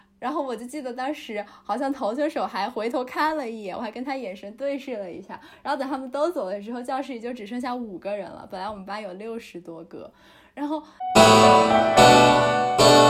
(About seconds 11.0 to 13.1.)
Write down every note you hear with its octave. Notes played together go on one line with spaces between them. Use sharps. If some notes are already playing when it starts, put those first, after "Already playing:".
Already playing: F#5
A2 F#3 B3 E4 E5 G5
D5 F#5
E5 G5
B2 A3 D4 D5 F#5
B2 A3 D4